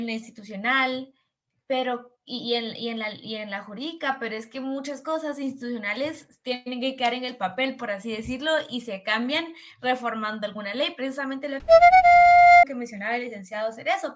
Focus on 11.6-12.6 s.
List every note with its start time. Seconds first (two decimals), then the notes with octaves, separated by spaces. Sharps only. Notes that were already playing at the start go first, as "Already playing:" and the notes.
11.69 E5
11.81 F5
11.91 F#5
12.03 F5